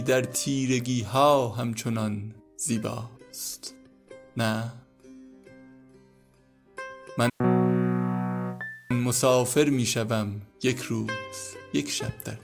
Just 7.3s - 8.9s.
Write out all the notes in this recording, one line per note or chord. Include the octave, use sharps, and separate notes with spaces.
B2 F#3
A6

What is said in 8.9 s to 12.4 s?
مسافر می شوم یک روز یک شب در